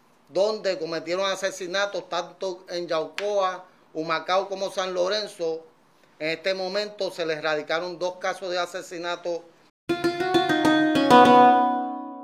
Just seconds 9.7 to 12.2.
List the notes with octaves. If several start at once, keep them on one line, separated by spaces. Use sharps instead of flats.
F4
F4
F#4
F4
D#4
D#4
C#4
B3
B3